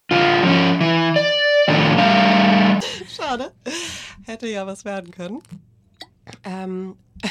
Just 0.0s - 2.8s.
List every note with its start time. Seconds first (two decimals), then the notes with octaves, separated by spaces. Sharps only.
0.11 D3 F4
0.43 F3 C#4
0.81 E3
1.16 D5
1.68 A2 D#3 F3 C#4 D4 A4
1.98 G3 A3 F5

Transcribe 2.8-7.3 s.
Schade. Hätte ja was werden können. Ähm,